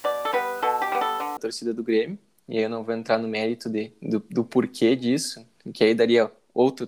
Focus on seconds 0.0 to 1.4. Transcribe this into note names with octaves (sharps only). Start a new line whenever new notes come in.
B2 D5
A4
G3 B3 B4
B2 A4
G4
G3 B3
A4
D3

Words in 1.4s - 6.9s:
torcida do Grêmio, e aí eu não vou entrar no mérito de, do, do porquê disso, que aí daria outro